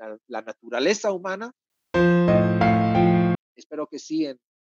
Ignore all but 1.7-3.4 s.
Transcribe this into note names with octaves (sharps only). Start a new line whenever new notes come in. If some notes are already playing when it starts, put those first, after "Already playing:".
F3 C5
A2 D#5
A2 F5
F3 G5